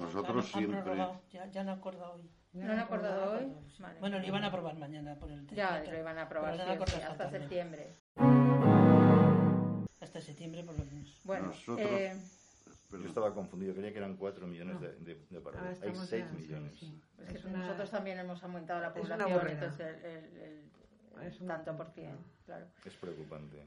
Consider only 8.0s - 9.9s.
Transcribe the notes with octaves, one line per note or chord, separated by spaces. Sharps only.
C#3 B3 C#4
A2 D#3 F#3 G#3 B3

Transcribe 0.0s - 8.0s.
Nosotros siempre. Ya, ya han acordado hoy. ¿No han acordado hoy? Bueno, lo iban a aprobar mañana por el Ya, lo iban a aprobar hasta septiembre.